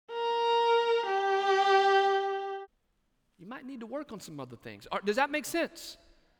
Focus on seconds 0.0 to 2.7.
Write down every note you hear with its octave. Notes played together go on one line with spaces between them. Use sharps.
A#4
G4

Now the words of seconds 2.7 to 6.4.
you might need to work on some other things. Does that make sense?